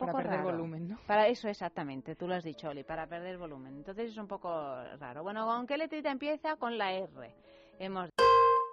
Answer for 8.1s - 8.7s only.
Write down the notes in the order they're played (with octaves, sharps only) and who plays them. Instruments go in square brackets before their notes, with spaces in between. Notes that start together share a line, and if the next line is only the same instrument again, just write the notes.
[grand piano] A#4 [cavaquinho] C5